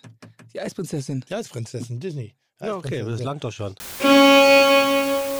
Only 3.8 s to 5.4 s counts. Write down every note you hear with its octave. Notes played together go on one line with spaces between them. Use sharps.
C#4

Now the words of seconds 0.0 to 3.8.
Die Eisprinzessin. Die Eisprinzessin, Disney. Ja, okay, das langt doch schon.